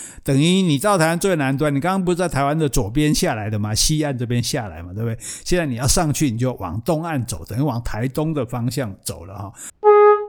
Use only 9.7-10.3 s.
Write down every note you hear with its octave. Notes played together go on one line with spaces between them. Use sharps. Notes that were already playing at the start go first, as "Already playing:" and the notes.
G#4